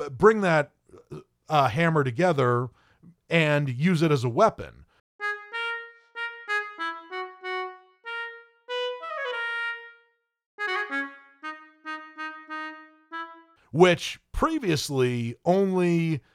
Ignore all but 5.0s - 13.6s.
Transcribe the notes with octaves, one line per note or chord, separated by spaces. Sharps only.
G#4
A#4
A#4
G#4
E4
F#4
F#4
A#4
B4
E5
D#5
C#5
B4
A#4
G#4
F#4
G#4
C#4
D#4
D#4
D#4
D#4
E4